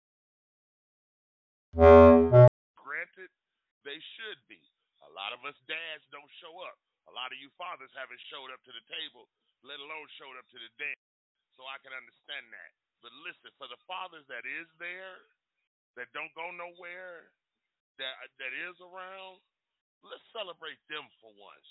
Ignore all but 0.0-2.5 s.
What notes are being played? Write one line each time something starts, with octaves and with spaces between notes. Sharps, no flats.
E2
B2